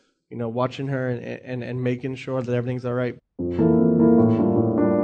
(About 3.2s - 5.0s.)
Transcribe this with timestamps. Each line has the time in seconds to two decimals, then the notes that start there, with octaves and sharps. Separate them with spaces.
3.39 F2
3.58 E3 A#3 E4 A4
3.78 F2
3.97 E3 A#3 E4 A4
4.18 A2
4.36 G3 D4 F4 A#4
4.56 A2
4.77 G3 D4 F4 A#4